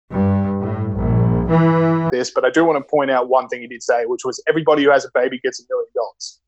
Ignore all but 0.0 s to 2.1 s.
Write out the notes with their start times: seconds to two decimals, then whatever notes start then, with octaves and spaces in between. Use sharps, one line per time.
0.11 G2
0.60 A2
0.96 A#1
1.50 E3